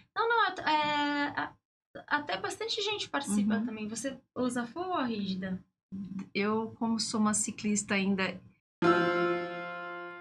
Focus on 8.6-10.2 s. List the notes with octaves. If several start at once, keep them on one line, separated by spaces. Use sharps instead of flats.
F3 F4 E6